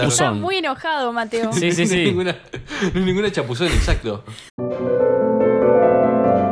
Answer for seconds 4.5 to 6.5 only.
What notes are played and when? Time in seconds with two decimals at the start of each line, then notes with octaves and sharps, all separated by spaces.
4.58 B2 D5
4.72 C5
4.79 B2
4.87 B4
5.00 C4 A4 C5
5.21 A3
5.40 B2 A4 C5
5.61 B2 B4 D5
5.74 F5
5.82 C4 C5 E5
6.02 A3 C5 E5
6.24 G2 D5 F5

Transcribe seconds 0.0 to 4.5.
chapuzón. Está muy enojado, Mateo. Sí, sí, No es sí. ninguna, no es ninguna chapuzón, exacto.